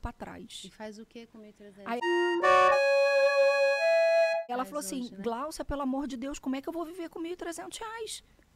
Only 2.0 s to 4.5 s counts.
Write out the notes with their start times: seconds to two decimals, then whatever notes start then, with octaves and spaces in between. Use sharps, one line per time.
2.02 F4 A#5
2.43 F#4 C#5 D5
2.72 G#5
3.78 E5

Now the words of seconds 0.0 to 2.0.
para trás. E faz o que com 1.300 Aí